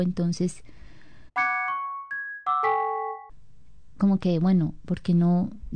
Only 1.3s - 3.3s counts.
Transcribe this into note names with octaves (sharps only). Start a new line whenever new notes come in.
F#5 B5 D6 F#6 G#6 C#7
C#6
G#6
F#5 D6 E6
A4 G5 G#5 C#6 B6